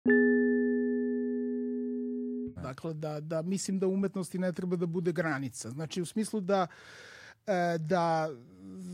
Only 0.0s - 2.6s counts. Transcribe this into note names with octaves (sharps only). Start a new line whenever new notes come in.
B3 G#4 A6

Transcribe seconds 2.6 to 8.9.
Dakle, da, da mislim da umetnosti ne treba da bude granica. Znači, u smislu da e, da